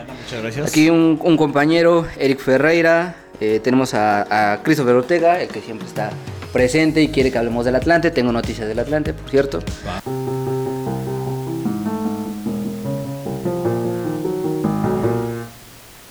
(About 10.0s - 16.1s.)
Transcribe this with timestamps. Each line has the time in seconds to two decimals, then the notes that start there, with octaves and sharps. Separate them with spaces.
10.06 C3
10.27 C3
10.46 C3
10.66 C3
10.86 C2
11.06 C3
11.26 C3
11.46 E3
11.65 G#2
11.86 A3
12.05 G#2
12.25 G#2
12.46 E1
12.65 E1
12.84 C#3
13.04 C#3
13.25 C2
13.45 F3
13.65 A#2
13.85 F3
14.05 D#3
14.24 F#3
14.44 D#3
14.64 G#1
14.83 B1
15.03 A#2